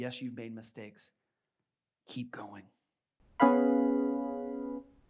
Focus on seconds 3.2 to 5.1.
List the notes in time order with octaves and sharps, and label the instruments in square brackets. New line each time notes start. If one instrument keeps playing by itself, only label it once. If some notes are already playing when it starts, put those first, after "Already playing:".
[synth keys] B3 C#4 G#4 B4 F5 B5